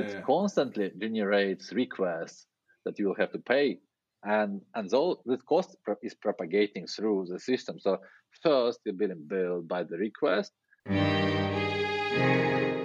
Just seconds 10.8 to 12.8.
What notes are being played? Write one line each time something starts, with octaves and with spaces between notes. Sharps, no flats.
G2 D#3 G4
G#4
F2 C3 D#3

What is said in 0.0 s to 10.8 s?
it constantly generates requests that you will have to pay and and so this cost pro- is propagating through the system so first you're being billed by the request